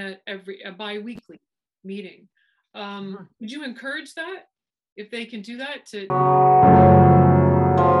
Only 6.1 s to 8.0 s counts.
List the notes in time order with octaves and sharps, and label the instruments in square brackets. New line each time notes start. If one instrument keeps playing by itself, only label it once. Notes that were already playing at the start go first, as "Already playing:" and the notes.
Already playing: [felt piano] C#3 [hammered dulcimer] F#3 B3
[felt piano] F#2 C#3 F3 A3
[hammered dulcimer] F3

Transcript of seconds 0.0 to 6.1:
a every a bi-weekly meeting um mm-hmm. would you encourage that if they can do that to